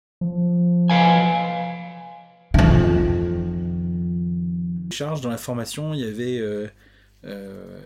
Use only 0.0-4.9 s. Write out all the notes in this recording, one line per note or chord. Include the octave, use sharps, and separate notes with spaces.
F3
B4 F5 G#5
F2 D#3